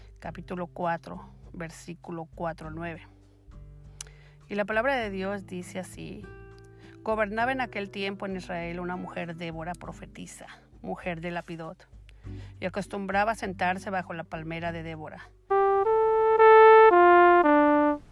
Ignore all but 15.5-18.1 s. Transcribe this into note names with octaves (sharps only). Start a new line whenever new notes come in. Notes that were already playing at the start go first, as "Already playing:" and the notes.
Already playing: G4
A4
A4
F4
D4